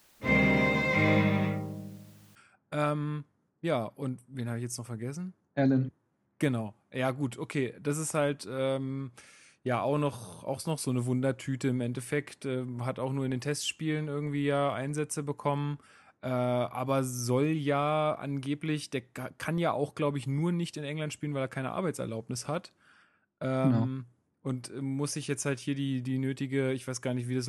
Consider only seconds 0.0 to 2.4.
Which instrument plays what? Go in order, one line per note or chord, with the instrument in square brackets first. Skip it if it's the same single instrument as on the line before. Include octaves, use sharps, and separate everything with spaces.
[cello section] D2 C3 D#3 G3 C5
G#2 D#3 G3